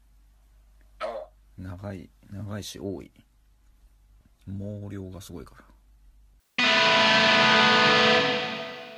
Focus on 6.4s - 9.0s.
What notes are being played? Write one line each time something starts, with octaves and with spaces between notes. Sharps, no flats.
A3 B3